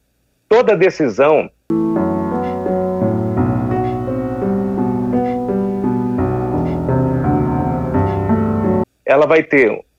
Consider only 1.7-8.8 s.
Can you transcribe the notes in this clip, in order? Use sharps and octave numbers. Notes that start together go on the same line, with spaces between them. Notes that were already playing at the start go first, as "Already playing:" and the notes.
Already playing: E3 A3 E4
F#2
B3
F#3
A2
B1
F#4
C4
G3
B2
B3
G3
B2
B1
E1
C3
D2
E1
G2
A3
F#3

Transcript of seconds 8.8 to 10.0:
ela vai ter